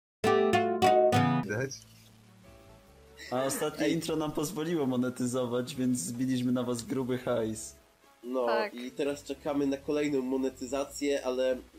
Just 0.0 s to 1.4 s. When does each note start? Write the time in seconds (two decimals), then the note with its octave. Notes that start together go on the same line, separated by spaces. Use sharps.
0.24 A3 B3 G4
0.53 F4 F#4
0.82 D#4 E4 F#4
1.12 C#3 E3 B3